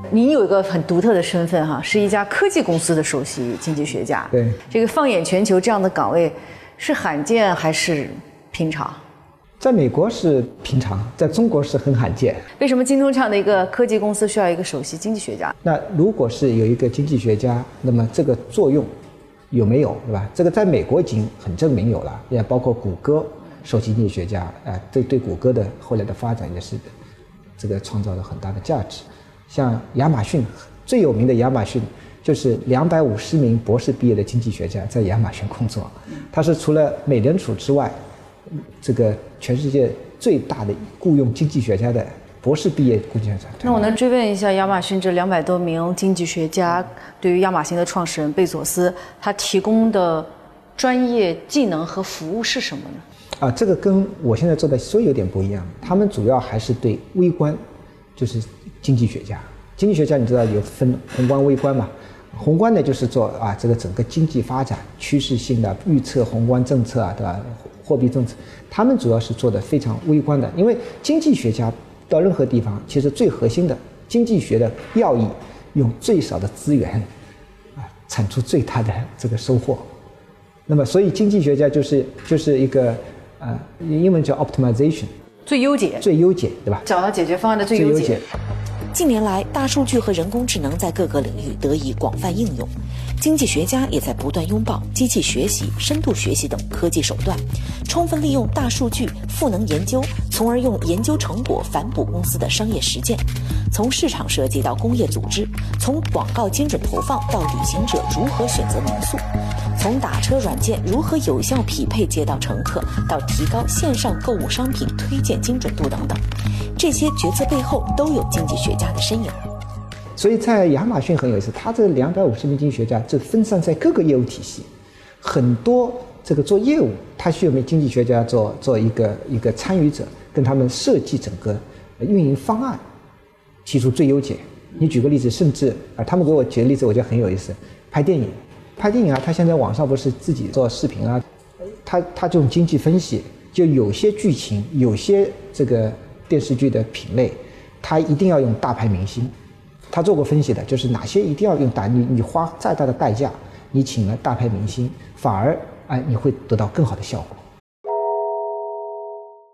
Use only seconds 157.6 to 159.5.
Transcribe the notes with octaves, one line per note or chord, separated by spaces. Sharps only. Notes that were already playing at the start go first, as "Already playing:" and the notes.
G#4 B4 E5 F#5 A#5